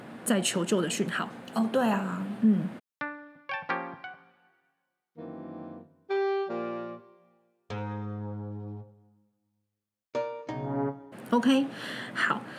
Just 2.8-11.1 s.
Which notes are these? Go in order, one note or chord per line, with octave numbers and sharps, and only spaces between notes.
D4
C#5 G5 A5
F3 A#3 C#4 G4
F#5
F#2 D#3 E3 A#3 C4
G4
A#2 F3 A#3 D5
G#2
A#4 D5
B1 C#3 D#4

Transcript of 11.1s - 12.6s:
，OK，好，